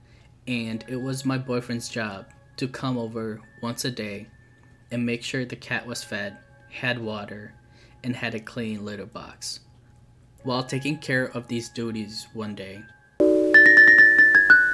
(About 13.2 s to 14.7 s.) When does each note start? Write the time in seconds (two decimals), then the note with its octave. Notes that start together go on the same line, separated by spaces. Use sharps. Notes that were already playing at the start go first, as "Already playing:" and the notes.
Already playing: D#4 F#4 A4 D5
13.54 A6
13.66 A#6
13.77 A6
13.88 A#6
13.98 A6
14.19 A6
14.35 G#6
14.50 F#6